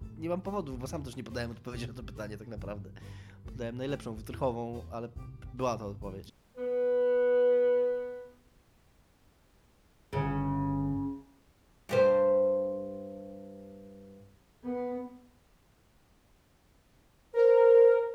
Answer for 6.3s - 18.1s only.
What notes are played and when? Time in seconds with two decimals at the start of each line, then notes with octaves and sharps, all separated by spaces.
6.57 B3 B4
10.13 G1 C#3
11.89 G2 G4 C5
14.64 B3
17.34 A#4 C5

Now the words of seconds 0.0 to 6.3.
nie mam powodów, bo sam też nie podałem odpowiedzi na to pytanie tak naprawdę. Podałem najlepszą, wytrychową, ale była to odpowiedź.